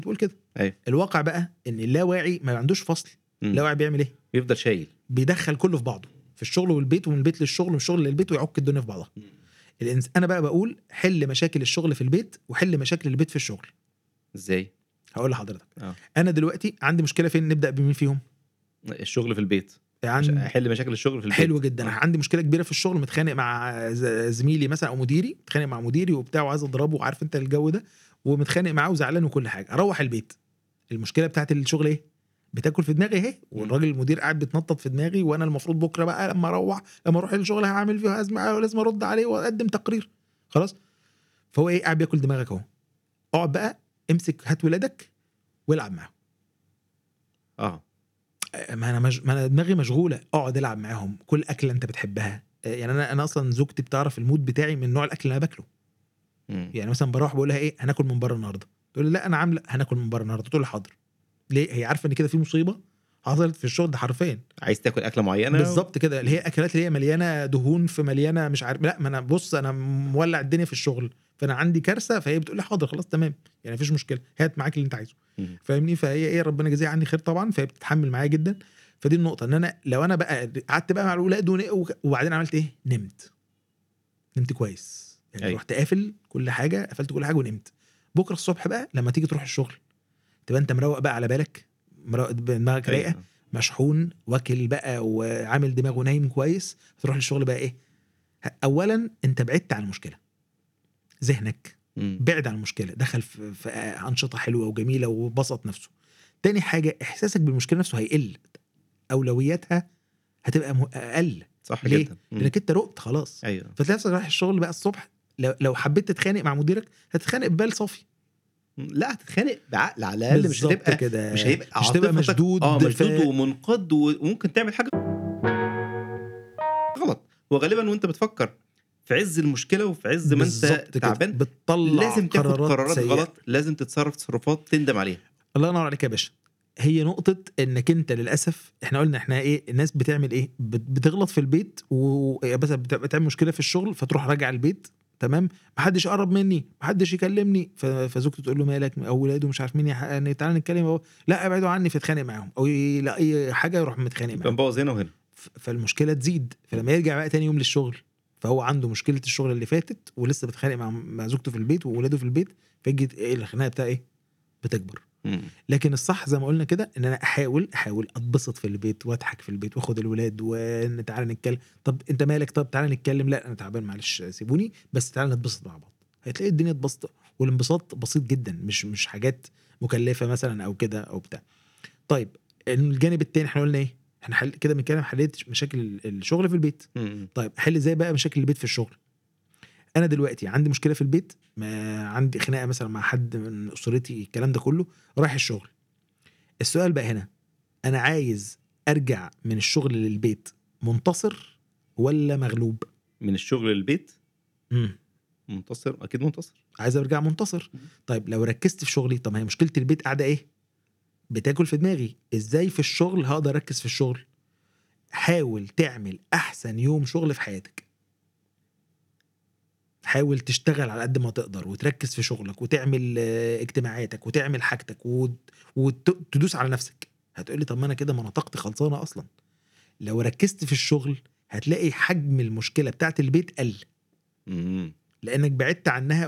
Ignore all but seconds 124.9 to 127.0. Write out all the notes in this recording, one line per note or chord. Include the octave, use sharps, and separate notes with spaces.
G2 E3 G3 E4
A2 F#4 A#4 F#5 G#6
D#5 A#5